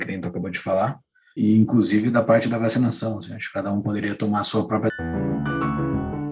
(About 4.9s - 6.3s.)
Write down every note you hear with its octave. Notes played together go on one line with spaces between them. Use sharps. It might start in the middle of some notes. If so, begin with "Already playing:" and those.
Already playing: F#6 A6
E2
C#3 E3 G3
D2
C#3 E3 D6 F#6
D2 C#6 E6
C#3 E3
E1
D3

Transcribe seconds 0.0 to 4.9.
que nem tu acabou de falar e inclusive da parte da vacinação. Assim, acho que cada um poderia tomar a sua própria